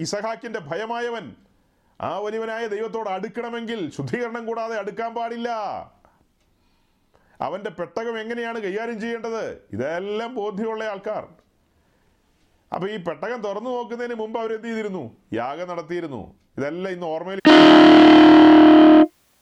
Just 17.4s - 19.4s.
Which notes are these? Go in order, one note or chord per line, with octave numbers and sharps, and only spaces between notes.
D#4 F4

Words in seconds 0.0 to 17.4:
ഇസഹാക്കിന്റെ ഭയമായവൻ ആ വലിയവനായ ദൈവത്തോട് അടുക്കണമെങ്കിൽ ശുദ്ധീകരണം കൂടാതെ അടുക്കാൻ പാടില്ല. അവന്റെ പെട്ടകം എങ്ങനെയാണ് കൈകാര്യം ചെയ്യേണ്ടത്? ഇതെല്ലാം ബോധ്യമുള്ള ആൾക്കാർ. അപ്പോൾ ഈ പെട്ടകം തുറന്നു നോക്കുന്നതിന് മുമ്പ് അവരെന്ത് ചെയ്തിരുന്നു? യാഗം നടത്തിയിരുന്നു. ഇതെല്ലാം ഇന്ന് ഓർമ്മയിൽ